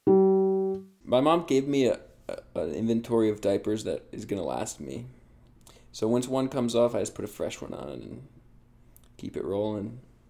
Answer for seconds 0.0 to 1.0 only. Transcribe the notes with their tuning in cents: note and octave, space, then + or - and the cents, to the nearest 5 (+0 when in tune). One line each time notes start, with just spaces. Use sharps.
G3 -35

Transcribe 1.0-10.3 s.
My mom gave me a, a an inventory of diapers that is gonna last me. So once one comes off, I just put a fresh one on and keep it rolling.